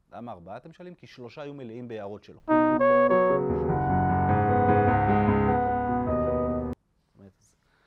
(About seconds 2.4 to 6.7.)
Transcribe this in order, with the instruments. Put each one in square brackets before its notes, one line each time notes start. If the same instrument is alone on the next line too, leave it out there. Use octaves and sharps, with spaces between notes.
[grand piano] B2 [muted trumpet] D#4
[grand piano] B2
[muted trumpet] C#5
[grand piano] B3
[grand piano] F#3 [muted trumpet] C#5
[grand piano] C#3
D#2
[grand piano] F#1 [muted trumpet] F#5
[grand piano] F#2
F#1
G#2
B3
G#2
C#2
G#3
C#2
[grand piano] B3 [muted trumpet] F#5
[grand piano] B3
B2
[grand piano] D#2 [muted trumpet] D#5
[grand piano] B3
B3